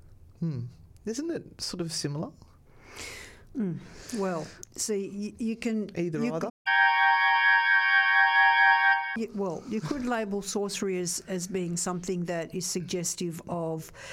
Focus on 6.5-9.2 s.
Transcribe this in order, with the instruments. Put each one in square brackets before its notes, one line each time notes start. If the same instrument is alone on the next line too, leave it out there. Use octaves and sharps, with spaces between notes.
[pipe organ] G5 A#5 C#6 G6 G#6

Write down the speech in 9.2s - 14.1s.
you- well, you could label sorcery as, as being something that is suggestive of